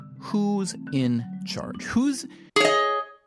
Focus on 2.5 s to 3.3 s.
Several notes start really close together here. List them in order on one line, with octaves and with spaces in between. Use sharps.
G#4 C#5 D#5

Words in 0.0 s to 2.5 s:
Who's in charge? Who's